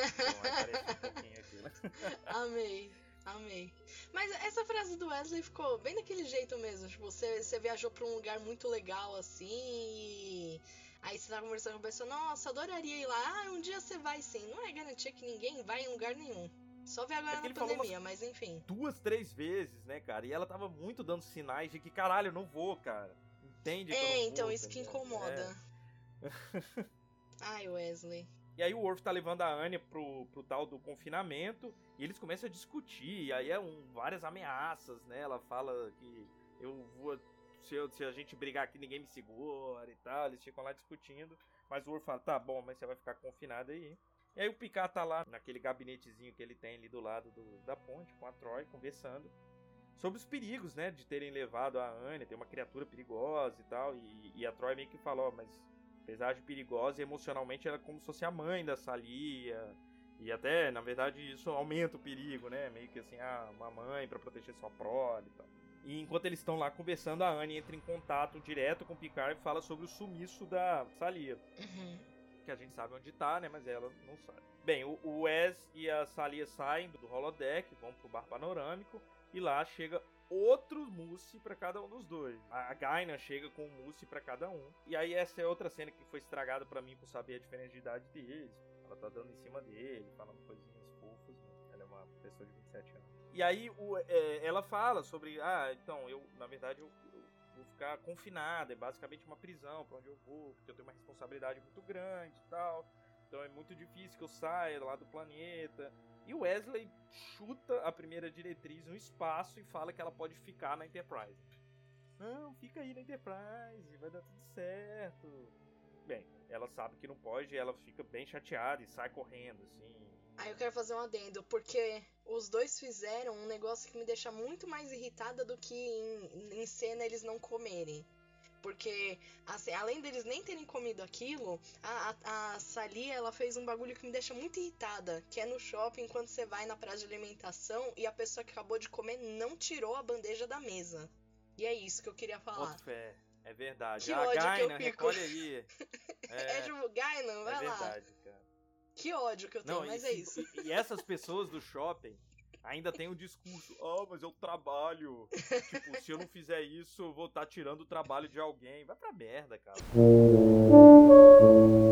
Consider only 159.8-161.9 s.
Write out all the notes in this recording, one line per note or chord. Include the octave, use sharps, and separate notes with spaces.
A#2
A2
D4
C#5
A2